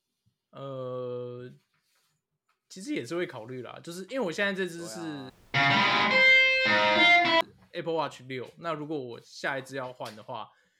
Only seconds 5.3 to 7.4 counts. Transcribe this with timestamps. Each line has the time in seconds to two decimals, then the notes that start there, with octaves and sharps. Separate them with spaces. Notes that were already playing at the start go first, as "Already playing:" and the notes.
5.55 C#3
5.70 G3 G#3
6.11 C5
6.65 G#2
6.95 F4
7.25 E4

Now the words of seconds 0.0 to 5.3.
呃，其实也是会考虑啦，就是因为我现在这只是